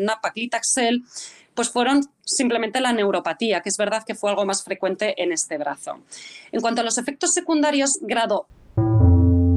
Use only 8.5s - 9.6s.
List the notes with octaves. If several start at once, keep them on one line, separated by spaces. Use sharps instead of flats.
A2
F2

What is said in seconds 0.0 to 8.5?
napaclitaxel, pues fueron simplemente la neuropatía, que es verdad que fue algo más frecuente en este brazo. En cuanto a los efectos secundarios grado